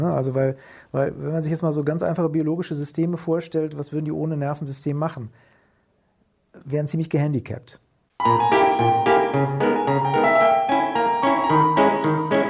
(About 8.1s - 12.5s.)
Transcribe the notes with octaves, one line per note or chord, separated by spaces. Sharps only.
B5
A#2 A#5
G#5
A#3 E4 G4 G5
A#2 G5
A#3 E4 G4 G#5
C#3 G#5
G#3 B3 D#4 A#4 A#5
G#5
C#3 A#5
G5
G#3 B3 D#4 A#4
E5
E5
A#3 G5
C#4 E4 G#5
A#3 A#5
C#4 E4 C#6
A#5
D#3 B5
G#3 C#4 E4 A#5
D#3
G#3 C#4 E4